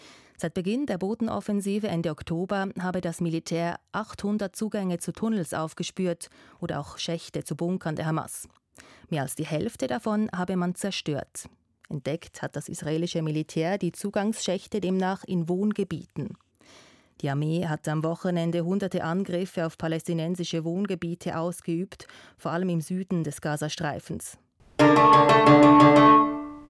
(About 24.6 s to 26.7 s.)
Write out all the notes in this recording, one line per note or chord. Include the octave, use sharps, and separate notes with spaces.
D3 A#4
A3
D3
A3
D3
A3
D3
A3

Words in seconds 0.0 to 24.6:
Seit Beginn der Bodenoffensive Ende Oktober habe das Militär 800 Zugänge zu Tunnels aufgespürt oder auch Schächte zu Bunkern der Hamas. Mehr als die Hälfte davon habe man zerstört. Entdeckt hat das israelische Militär die Zugangsschächte demnach in Wohngebieten. Die Armee hat am Wochenende hunderte Angriffe auf palästinensische Wohngebiete ausgeübt, vor allem im Süden des Gazastreifens.